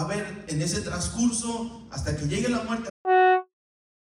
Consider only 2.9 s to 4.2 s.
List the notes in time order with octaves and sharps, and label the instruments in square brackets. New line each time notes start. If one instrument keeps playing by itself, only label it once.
[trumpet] F#4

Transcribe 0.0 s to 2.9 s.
haber en ese transcurso, hasta que llegue la muerte,